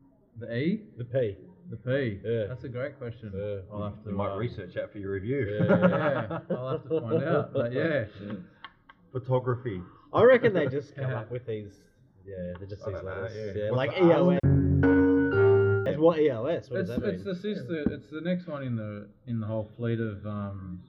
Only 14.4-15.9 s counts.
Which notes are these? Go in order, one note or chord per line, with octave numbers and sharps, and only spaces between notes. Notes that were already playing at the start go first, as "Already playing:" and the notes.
F2 C#3 F#3
C#4 A#4 F#6
G#2 G4 F6